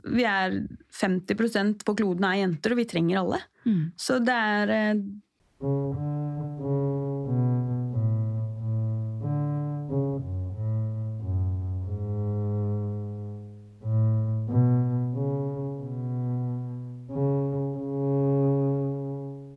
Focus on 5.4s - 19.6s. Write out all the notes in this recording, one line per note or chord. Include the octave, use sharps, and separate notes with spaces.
C#3
D3
C#3
B2
A2
A2
D3
C#3
F#2
A2
F#2
G#2
A2
B2
C#3
B2
C#3
C#3